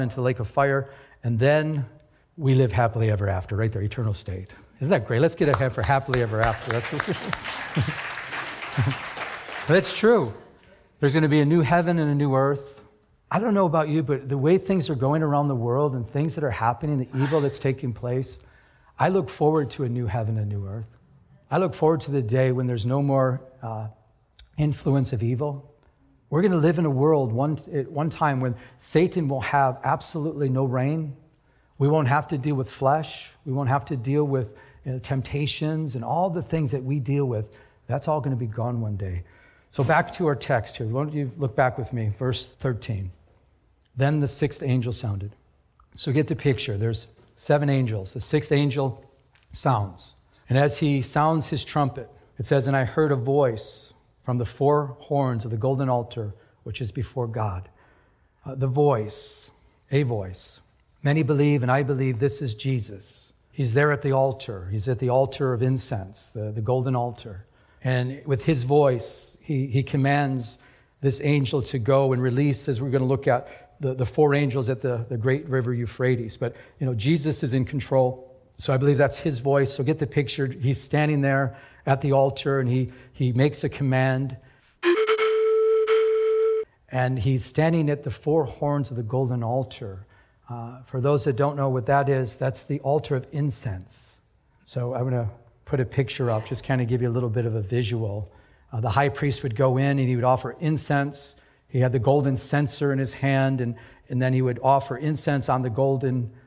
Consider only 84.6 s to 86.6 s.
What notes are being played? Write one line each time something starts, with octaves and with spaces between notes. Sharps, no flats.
F4
A4
A4
A4
A4